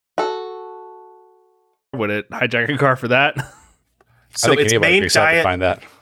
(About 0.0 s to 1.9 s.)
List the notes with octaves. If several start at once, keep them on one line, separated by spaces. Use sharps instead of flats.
F#4 A4